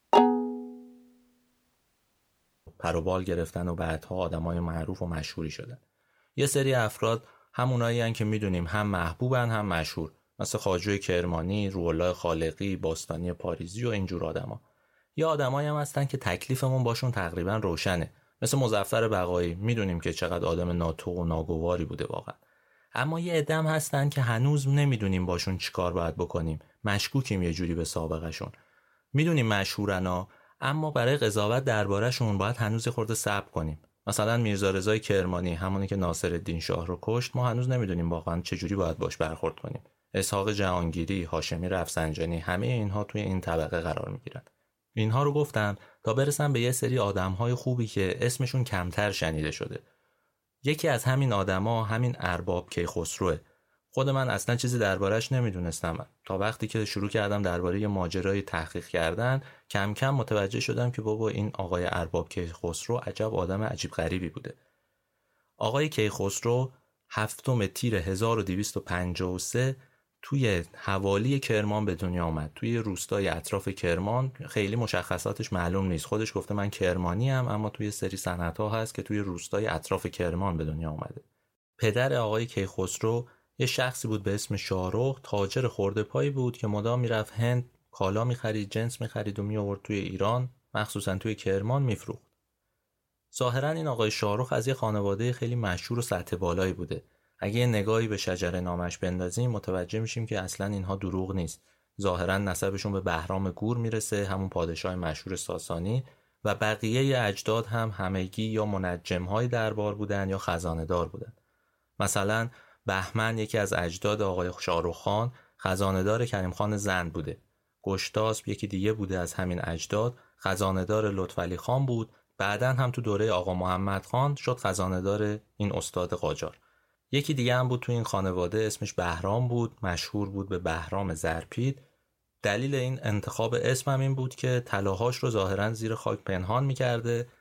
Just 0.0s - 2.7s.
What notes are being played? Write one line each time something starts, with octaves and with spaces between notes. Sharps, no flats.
B3 G#4 A#5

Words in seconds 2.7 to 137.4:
پروبال گرفتن و بعدها آدمای معروف و مشهوری شدن. یه سری افراد همونایی که می‌دونیم هم محبوبن هم مشهور. مثل خاجوی کرمانی، روحالله خالقی، باستانی پاریزی و اینجور آدما. یه آدمایی هم هستن که تکلیفمون باشون تقریبا روشنه. مثل مزفر بقایی. می‌دونیم که چقدر آدم ناتو و ناگواری بوده واقعا. اما یه ادم هستن که هنوز نمی‌دونیم باشون چیکار باید بکنیم. مشکوکیم یه جوری به سابقشون می‌دونیم مشهورن اما برای قضاوت دربارهشون باید هنوز خورده صبر کنیم. مثلا میرزا رضای کرمانی همونی که ناصر الدین شاه رو کشت ما هنوز نمی‌دونیم واقعا چجوری باید باش برخورد کنیم. اسحاق جهانگیری هاشمی رفسنجانی همه اینها توی این طبقه قرار می‌گیرن. اینها رو گفتم تا برسم به یه سری آدمهای خوبی که اسمشون کمتر شنیده شده. یکی از همین آدما همین ارباب کیخسروه. خود من اصلا چیزی دربارهش نمی‌دونستم. تا وقتی که شروع کردم درباره ماجرای تحقیق کردن کم کم متوجه شدم که بابا این آقای ارباب کیخسرو عجب آدم عجیب غریبی بوده. آقای کیخسرو هفتم تیر 1253 توی حوالی کرمان به دنیا آمد. توی روستای اطراف کرمان خیلی مشخصاتش معلوم نیست. خودش گفته من کرمانی هم اما توی سری صنعت ها هست که توی روستای اطراف کرمان به دنیا آمده. پدر آقای کیخسرو یه شخصی بود به اسم شاروخ تاجر خورده پایی بود که مدام می‌رفت هند کالا می‌خرید جنس می‌خرید و میآورد توی ایران مخصوصا توی کرمان میفروخت. ظاهرا این آقای شاروخ از یه خانواده خیلی مشهور و سطح بالایی بوده. اگه نگاهی به شجر نامش بندازیم متوجه میشیم که اصلا اینها دروغ نیست. ظاهرا نسبشون به بهرام گور می‌رسه همون پادشاه مشهور ساسانی و بقیه اجداد هم همگی یا منجم های دربار بودن یا خزانه دار بودن. مثلا بهمن یکی از اجداد آقای شاروخان خزاندار کریم خان زند بوده. گشتاسب یکی دیگه بوده از همین اجداد خزاندار لطفعلی خان بود. بعدا هم تو دوره آقا محمد خان شد خزاندار این استاد قاجار. یکی دیگه هم بود تو این خانواده اسمش بهرام بود مشهور بود به بهرام زرپید. دلیل این انتخاب اسمم این بود که طلاهاش رو ظاهرا زیر خاک پنهان می‌کرده